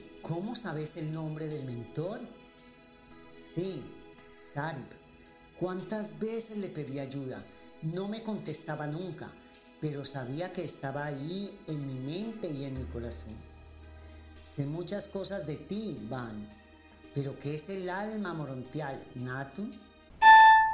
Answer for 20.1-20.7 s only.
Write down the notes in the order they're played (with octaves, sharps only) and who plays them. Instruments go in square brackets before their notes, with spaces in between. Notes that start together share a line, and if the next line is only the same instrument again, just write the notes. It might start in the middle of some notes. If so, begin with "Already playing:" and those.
[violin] A5